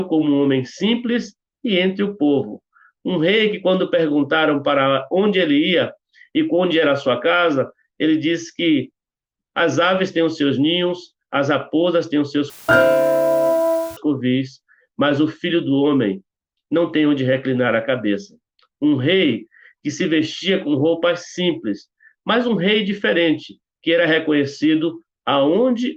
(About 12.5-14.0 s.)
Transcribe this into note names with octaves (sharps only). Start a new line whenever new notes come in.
D3 C4 E4 F6 G6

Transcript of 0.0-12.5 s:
como um homem simples e entre o povo, um rei que, quando perguntaram para onde ele ia e onde era a sua casa, ele disse que as aves têm os seus ninhos, as raposas têm os seus